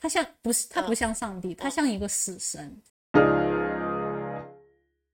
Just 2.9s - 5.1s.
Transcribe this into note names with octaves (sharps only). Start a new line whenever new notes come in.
C#2 F3 D#4 G#4 D5 F6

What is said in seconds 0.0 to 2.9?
他像不是他不像上帝，他像一个死神，